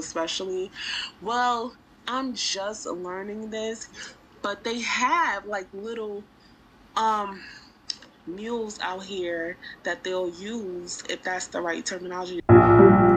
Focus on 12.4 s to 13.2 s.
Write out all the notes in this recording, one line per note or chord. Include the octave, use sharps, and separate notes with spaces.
A#1
G3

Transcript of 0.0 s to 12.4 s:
especially. Well, I'm just learning this, but they have like little um mules out here that they'll use if that's the right terminology.